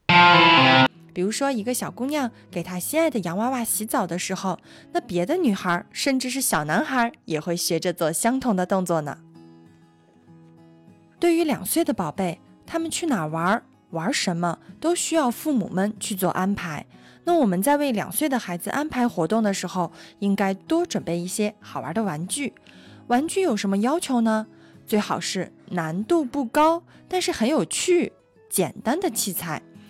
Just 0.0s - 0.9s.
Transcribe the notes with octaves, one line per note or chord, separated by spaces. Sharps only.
F3
E3
C3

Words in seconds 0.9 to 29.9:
比如说，一个小姑娘给她心爱的洋娃娃洗澡的时候，那别的女孩甚至是小男孩也会学着做相同的动作呢。对于两岁的宝贝，他们去哪儿玩？玩什么都需要父母们去做安排。那我们在为两岁的孩子安排活动的时候，应该多准备一些好玩的玩具。玩具有什么要求呢？最好是难度不高，但是很有趣、简单的器材，